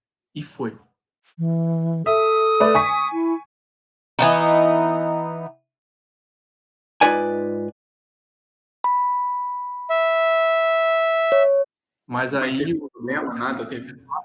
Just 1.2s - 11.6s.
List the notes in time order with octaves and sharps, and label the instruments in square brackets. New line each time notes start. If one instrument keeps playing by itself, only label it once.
[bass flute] E3
[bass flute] A4 [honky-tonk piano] E5 [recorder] D#6
[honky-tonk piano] A3 B4 D5
G#5 C#6 B6
[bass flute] E4
[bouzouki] E3 B3 D#4
[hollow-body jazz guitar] G#2 D#4 F4 B4 D5 G#5
[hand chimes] B5
[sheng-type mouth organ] E5
[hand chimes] C#5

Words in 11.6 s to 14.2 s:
Mas, Mas aí. Teve problema, nada, teve.